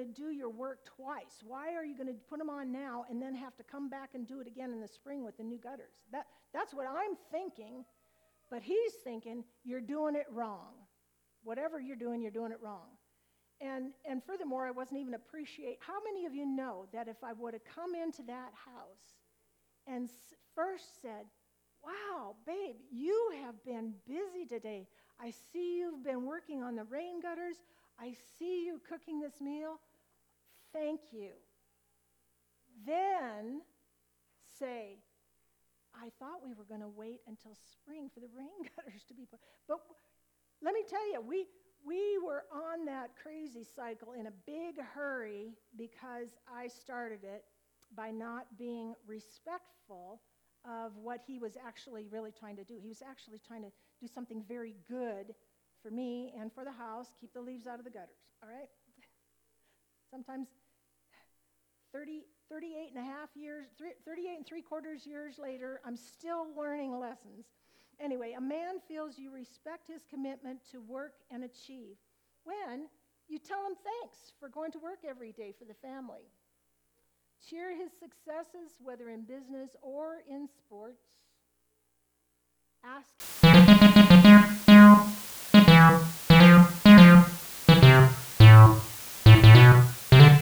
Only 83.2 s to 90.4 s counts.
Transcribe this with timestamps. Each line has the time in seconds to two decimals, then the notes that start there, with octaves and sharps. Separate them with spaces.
83.43 E3
83.54 F3
83.68 G#3
83.82 G#3
83.96 G#3
84.10 F3
84.24 G#3
84.68 G#3
85.54 G#3
85.68 E3
86.30 E3
86.40 F3
86.86 G#3
86.98 F3
87.69 E3
87.83 C3
88.40 A2
89.26 A2
89.44 A2
89.55 B2
90.12 C3
90.20 D3